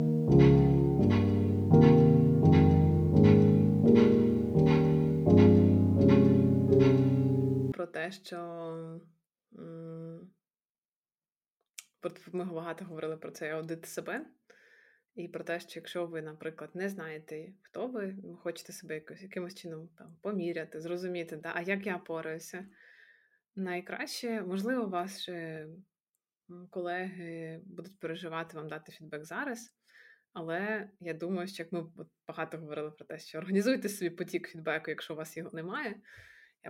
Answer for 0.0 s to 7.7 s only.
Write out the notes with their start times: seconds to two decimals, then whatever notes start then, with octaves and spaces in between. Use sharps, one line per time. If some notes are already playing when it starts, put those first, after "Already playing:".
Already playing: D#3 A#3 D#4
0.28 C#2 C#3 F3
0.99 G2 G3 A#3
1.70 C3 D#3 A#3 F4 A#4
2.41 F2 D#3 G#3
3.12 G#2 D#3 A#3 C#4
3.83 A#2 G#3 D#4 G4 A#4
4.55 D#3 G3 A#3 C#4
5.26 G2 F3 G#3 C4
5.96 C3 F3 G#3 C#4
6.68 C3 G3 C#4 G#4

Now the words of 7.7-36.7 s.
про те, що ми багато говорили про цей аудит себе. І про те, що якщо ви, наприклад, не знаєте, хто ви, хочете себе якось, якимось чином там поміряти, зрозуміти, да, а як я пораюся, найкраще, можливо, ваші колеги будуть переживати вам дати фідбек зараз. Але я думаю, що як ми багато говорили про те, що організуйте собі потік фідбеку, якщо у вас його немає. Я